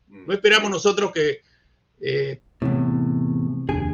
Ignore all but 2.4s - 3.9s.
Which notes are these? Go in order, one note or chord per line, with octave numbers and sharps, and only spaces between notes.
E2 A2 C3
F1 D#2 D4 G#4 G#5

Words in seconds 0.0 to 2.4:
No esperamos nosotros que eh,